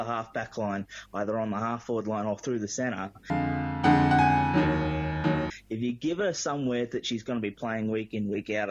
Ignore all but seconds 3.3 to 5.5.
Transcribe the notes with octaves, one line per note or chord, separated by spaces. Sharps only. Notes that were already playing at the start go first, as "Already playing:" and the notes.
Already playing: F2 D3 G#3 F5
F2 D3 G#3 F#5
F#5
G#5
D#2 D#3 F#3
D#2 D#3 F#3